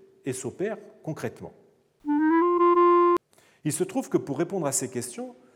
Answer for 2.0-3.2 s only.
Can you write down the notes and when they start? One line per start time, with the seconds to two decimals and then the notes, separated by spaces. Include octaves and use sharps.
2.07 D4
2.19 D#4
2.30 E4
2.41 F4
2.59 F4
2.76 F4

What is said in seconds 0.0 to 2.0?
et s'opère concrètement.